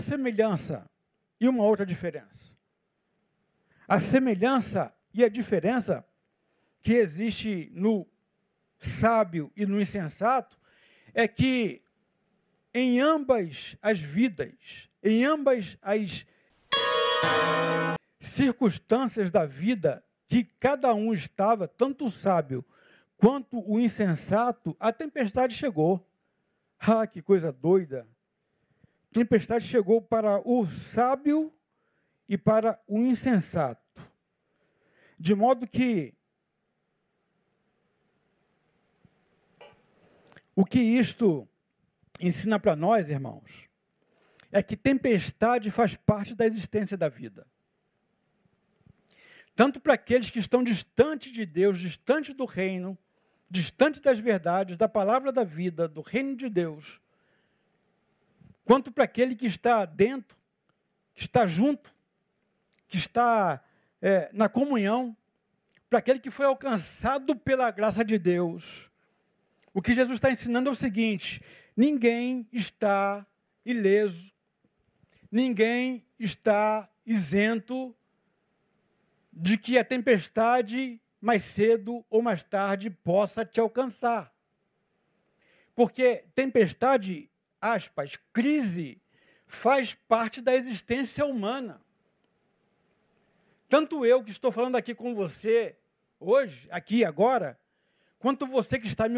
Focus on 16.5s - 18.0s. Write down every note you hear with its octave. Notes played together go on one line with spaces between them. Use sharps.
A#4 B4 C#5 D#5
E3 C4 C#4